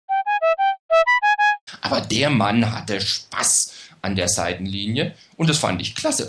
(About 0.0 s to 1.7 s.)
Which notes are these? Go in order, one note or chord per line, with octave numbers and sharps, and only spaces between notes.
G5
G#5
E5
G5
E5
B5
G#5
G#5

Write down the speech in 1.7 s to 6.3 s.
Aber der Mann hatte Spaß an der Seitenlinie und das fand ich klasse.